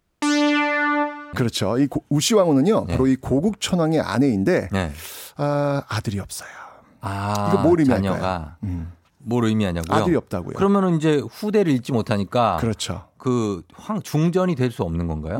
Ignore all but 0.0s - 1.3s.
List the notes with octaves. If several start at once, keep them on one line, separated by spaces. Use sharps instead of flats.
D4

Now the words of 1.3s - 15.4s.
그렇죠. 이 고- 우씨 왕후는요. 네. 바로 이 고국 천왕의 아내인데 네. 아, 아들이 없어요. 아, 이거 뭘 의미할까요? 자녀가 음. 뭘 의미하냐고요? 아들이 없다고요. 그러면은 이제 후대를 잃지 못하니까 그렇죠. 그 황 중전이 될 수 없는 건가요?